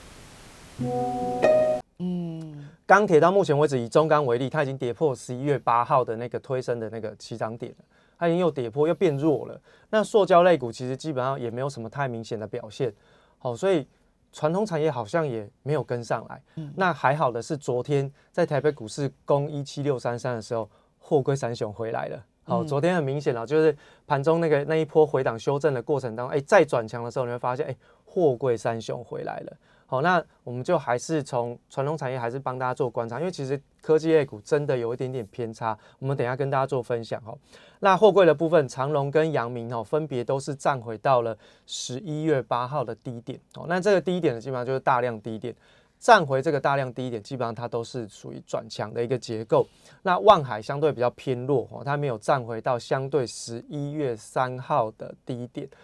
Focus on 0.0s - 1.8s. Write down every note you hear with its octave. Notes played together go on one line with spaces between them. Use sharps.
C3 B3
F#3
D#5